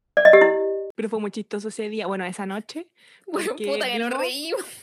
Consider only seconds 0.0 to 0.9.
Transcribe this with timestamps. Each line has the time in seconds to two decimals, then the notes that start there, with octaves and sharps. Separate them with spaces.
0.17 D5
0.25 D#5
0.33 G4
0.41 E4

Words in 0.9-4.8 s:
Pero fue muy chistoso ese día, bueno, esa noche. Bueno, Porque puta que nos reímos.